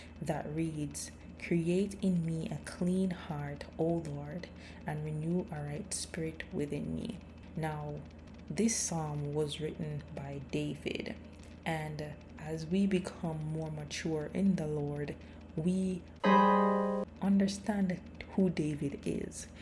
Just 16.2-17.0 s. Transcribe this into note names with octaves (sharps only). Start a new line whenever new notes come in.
G3 G#4 C5 D#5 B5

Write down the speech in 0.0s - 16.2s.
that reads, Create in me a clean heart, O Lord, and renew a right spirit within me. Now, this psalm was written by David, and as we become more mature in the Lord, we